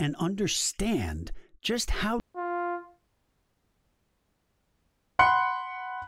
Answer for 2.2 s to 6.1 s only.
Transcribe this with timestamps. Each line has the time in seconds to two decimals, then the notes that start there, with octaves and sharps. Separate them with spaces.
2.37 F4
5.19 F#5 B5 C6 F#6 C#7